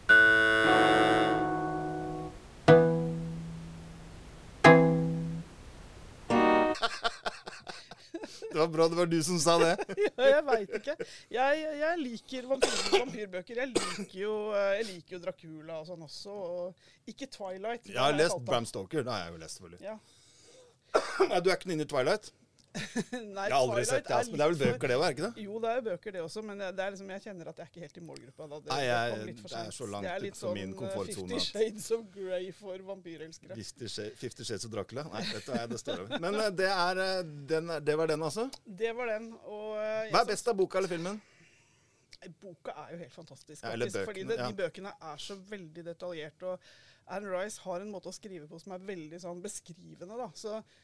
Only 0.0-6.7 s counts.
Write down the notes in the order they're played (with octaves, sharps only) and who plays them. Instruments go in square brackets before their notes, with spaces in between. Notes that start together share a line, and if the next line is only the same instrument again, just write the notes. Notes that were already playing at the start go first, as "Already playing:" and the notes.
[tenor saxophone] A2 [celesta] F#6
[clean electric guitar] D#3 E3 F#4
[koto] E3 B3
E3 C4 G#4 G#5
[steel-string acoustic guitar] G3 A#3 [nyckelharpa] D#4 F#4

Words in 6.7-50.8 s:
Det var bra det var du som sa det. ja, jeg veit ikke. Jeg, jeg liker vampyr, vampyrbøker. Jeg liker, jo, eh, jeg liker jo Dracula og sånn også. Og ikke Twilight. Jeg har lest Bram Stoker. Det har jeg jo lest, selvfølgelig. Ja. Nei, du er ikke inne i Twilight? Nei, Jeg har aldri Twilight sett det, altså, men det er vel bøker, det òg, er det ikke det? Jo, det er jo bøker, det også, men det er liksom, jeg kjenner at jeg er ikke helt i målgruppa. Da. Det, Nei, jeg- det er så langt Det er ut litt min sånn, eh, komfortsone Fifty Shades of Grey for vampyrelskere. Fifty Shades, of Dracula? Nei, dette er det står over. Men eh, det, er, eh, den, det var den, altså. Det var den. Og Hva er best av boka eller filmen? Boka er jo helt fantastisk, Ja, faktisk, fordi det, ja. de bøkene er så veldig detaljerte. Og Anne Rice har en måte å skrive på som er veldig sånn beskrivende. da, så